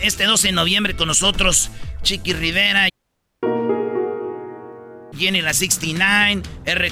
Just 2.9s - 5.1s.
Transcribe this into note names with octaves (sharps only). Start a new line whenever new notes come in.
B2 A#3 D#4 F#4 A#4
G#4
F#4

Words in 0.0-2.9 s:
este 12 de noviembre con nosotros. Chiqui Rivera,